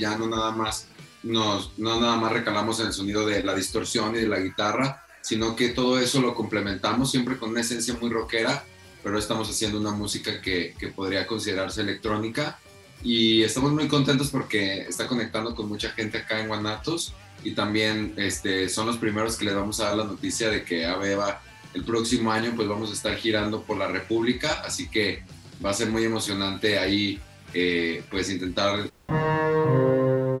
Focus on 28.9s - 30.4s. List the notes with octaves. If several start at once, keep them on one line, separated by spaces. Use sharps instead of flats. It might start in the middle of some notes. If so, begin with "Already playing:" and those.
D#3
C3